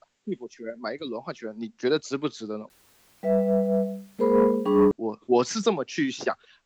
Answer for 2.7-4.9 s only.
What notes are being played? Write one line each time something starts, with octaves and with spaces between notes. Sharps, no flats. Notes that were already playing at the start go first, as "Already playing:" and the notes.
G3 B4 E5
G#3 A#3 G#4 A#4 C5 B5
G3 D4 G#4 B5 C#6